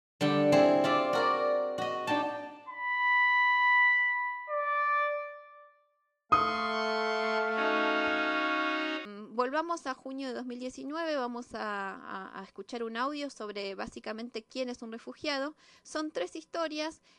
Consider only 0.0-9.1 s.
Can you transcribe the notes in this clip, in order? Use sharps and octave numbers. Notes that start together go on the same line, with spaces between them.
D3 G3 G5
C4 E4 G#4
F4 D5 E5
F#4 A#4 D5
F#4 D#5
D4 D#4 G5 A5
B5
D5
A3 F5 C6 C#6 D#6
C#4 D#4 F#4